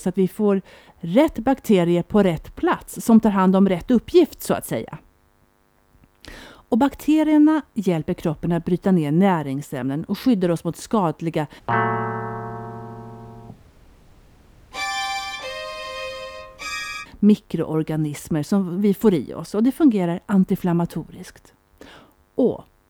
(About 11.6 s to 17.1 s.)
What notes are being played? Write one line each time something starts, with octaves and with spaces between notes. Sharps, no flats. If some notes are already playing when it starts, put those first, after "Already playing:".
A#2 F#3 A3
G5 C6 D6 A6
C5 D#5
D6 D#6 G#6 A#6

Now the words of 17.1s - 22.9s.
mikroorganismer som vi får i oss. Och det fungerar antiinflammatoriskt. Och